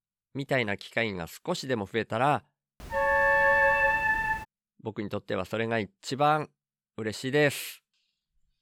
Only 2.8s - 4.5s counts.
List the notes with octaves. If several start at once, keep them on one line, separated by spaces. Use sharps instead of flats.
C#5 A5